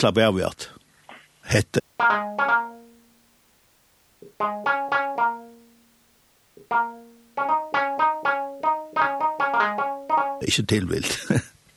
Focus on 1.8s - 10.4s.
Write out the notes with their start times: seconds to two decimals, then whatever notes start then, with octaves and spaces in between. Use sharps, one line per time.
2.00 A#3
2.10 G#3
2.39 C#4
2.48 A#3
4.40 G#3
4.66 C#4
4.92 C#4
5.18 A#3
6.71 A#3
7.37 C#4
7.49 D#4
7.74 C#4
7.99 D#4
8.25 C#4
8.63 D#4
8.96 D#4
9.01 C#4
9.21 D#4
9.40 C#4
9.54 A#3
9.60 G#3
9.78 C#4
10.10 D#4
10.17 C#4